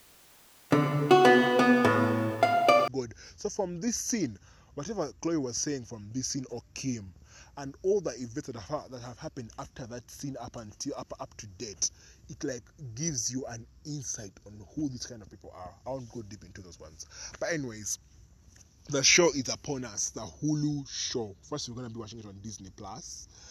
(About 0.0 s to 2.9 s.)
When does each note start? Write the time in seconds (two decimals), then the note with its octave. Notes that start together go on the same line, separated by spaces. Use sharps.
0.72 D3
1.11 F#4
1.25 B3
1.59 B3
1.85 A2
2.43 F5
2.68 D5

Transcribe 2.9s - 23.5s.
god so from this scene whatever Khloe was saying from this scene or kim and all the events that have, that have happened after that scene up until up up to date it like gives you an insight on who these kind of people are i won't go deep into those ones but anyways the show is upon us, the Hulu show. First, we're gonna be watching it on Disney Plus.